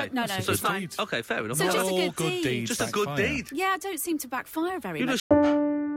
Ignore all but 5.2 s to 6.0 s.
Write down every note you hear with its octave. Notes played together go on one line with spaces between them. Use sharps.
D4